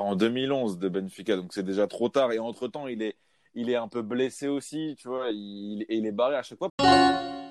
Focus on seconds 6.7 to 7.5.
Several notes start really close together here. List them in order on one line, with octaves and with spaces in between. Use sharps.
C#4 F#4 F4 C#5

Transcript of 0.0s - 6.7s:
en 2011 de Benfica, donc c'est déjà trop tard. Et entre temps, il est, il est un peu blessé aussi, tu vois. Il, il est barré à chaque fois